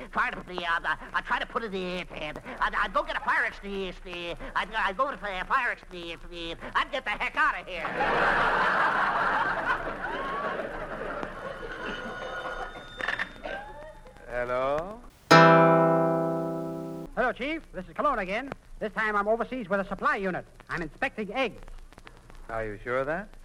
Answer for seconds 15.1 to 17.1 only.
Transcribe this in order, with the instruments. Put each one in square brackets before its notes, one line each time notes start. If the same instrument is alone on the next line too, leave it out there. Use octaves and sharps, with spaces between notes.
[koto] E3 G3 C4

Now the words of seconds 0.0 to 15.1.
The fire department. I'd, uh, I'd try to put it in. And I'd, I'd go get a fire extinguisher. I'd, I'd go to the fire extinguisher. I'd get the heck out of here. Hello?